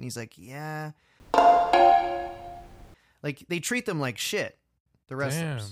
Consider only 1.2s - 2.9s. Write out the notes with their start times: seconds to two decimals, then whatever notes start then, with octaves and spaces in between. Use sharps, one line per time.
1.34 F3 F5
1.73 F4 C#5 G5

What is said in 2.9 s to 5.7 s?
Like they treat them like shit. The wrestlers.